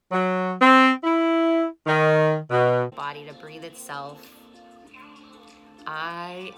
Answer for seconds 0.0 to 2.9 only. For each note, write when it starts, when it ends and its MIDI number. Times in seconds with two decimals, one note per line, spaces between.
0.12 0.53 54
0.60 0.90 60
1.04 1.65 64
1.86 2.37 51
2.51 2.84 47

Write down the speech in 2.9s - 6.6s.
body to breathe itself I